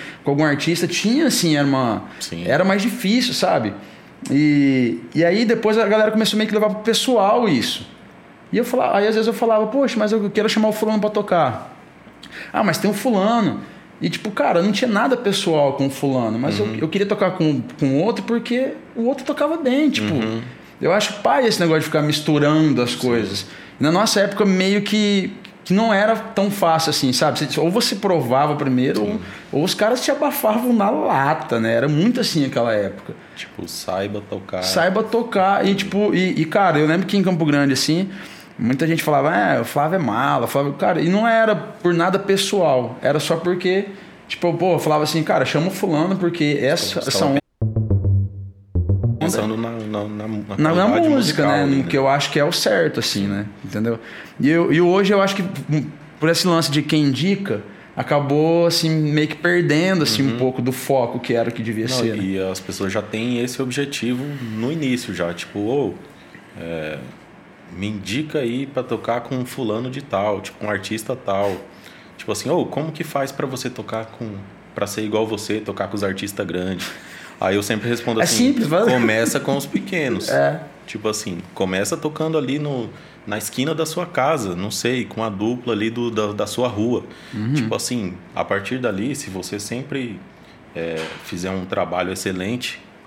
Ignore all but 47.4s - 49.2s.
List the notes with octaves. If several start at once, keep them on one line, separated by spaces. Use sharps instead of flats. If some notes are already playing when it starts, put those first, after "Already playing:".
A2
A2
G2
G2
F2
G2
A#2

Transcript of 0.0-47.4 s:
com algum artista. Tinha, assim, era uma... Sim. Era mais difícil, sabe? E, e aí depois a galera começou meio que levar pro pessoal isso. E eu falava, aí às vezes eu falava, poxa, mas eu quero chamar o fulano para tocar. Ah, mas tem um fulano. E tipo, cara, não tinha nada pessoal com o fulano, mas eu, eu queria tocar com com o outro porque o outro tocava bem, tipo. Eu acho pai esse negócio de ficar misturando as coisas. Na nossa época, meio que, que não era tão fácil assim, sabe? Você- ou você provava primeiro, ou, ou os caras te abafavam na lata, né? Era muito assim aquela época. Tipo, saiba tocar. Saiba tocar. E, tipo, e, e, cara, eu lembro que em Campo Grande, assim, muita gente falava, é, o Flávio é mala, Flávio... Cara, e não era por nada pessoal, era só porque, tipo, pô, eu falava assim, cara, chama o fulano porque essa, essa onda...